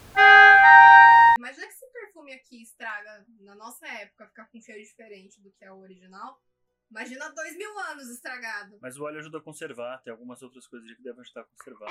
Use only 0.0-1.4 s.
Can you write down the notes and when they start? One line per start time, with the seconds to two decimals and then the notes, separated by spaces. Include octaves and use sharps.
0.18 G#4 G5
0.64 A#5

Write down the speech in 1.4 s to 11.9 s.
Imagina que esse perfume aqui estraga na nossa época, ficar com um cheiro diferente do que é o original. Imagina dois mil anos estragado. Mas o óleo ajuda a conservar, tem algumas outras coisas que devem ajudar a conservar.